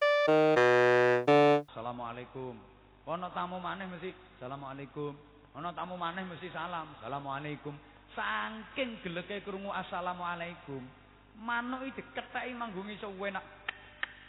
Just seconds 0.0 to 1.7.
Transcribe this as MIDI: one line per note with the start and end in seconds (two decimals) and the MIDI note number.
0.02 0.25 74
0.28 0.55 51
0.56 1.18 47
1.28 1.55 50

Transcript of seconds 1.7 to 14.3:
Assalamualaikum. Ana tamu maneh mesti Assalamualaikum. Ana tamu maneh mesti salam. Assalamualaikum. Saking geleke krungu Assalamualaikum. Manuk iki diketheki manggung iso enak.